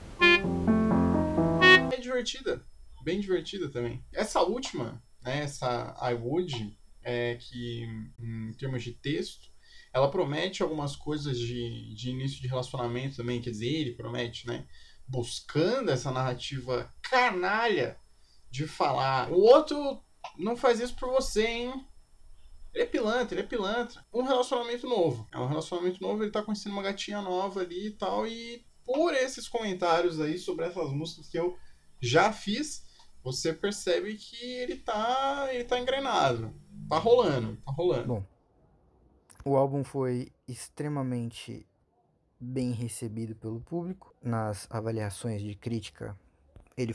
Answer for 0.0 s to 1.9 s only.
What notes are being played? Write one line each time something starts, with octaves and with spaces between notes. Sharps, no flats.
G3 F4
F2
A3
F2
D#4
E3
C4 F#4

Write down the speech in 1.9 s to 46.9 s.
é divertida, bem divertida também. Essa última, né? Essa I Would, é, que em termos de texto, ela promete algumas coisas de, de início de relacionamento também, quer dizer, ele promete, né? Buscando essa narrativa canalha de falar. O outro não faz isso por você, hein? Ele é pilantra, ele é pilantra. Um relacionamento novo. É um relacionamento novo, ele tá conhecendo uma gatinha nova ali e tal. E por esses comentários aí sobre essas músicas que eu já fiz, você percebe que ele tá, ele tá engrenado. Tá rolando, tá rolando. Bom, o álbum foi extremamente bem recebido pelo público. Nas avaliações de crítica, ele